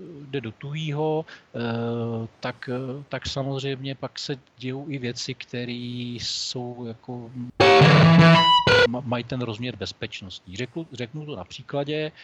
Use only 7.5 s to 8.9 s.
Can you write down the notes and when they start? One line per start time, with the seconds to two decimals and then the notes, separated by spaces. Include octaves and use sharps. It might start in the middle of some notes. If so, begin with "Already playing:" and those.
7.60 G4 C#5
7.81 D3 E3
8.03 E3
8.19 E3
8.35 B5
8.67 A#4 B4